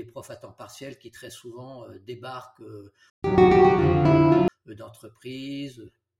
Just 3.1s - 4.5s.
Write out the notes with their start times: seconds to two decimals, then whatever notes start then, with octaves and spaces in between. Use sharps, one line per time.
3.24 G2 D#3 F#3 G4
3.38 F#4
3.51 G4
3.65 F#4
3.78 F2 D3 F3 F4
4.05 E4
4.32 F#3 F4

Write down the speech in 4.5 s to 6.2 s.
d'entreprises,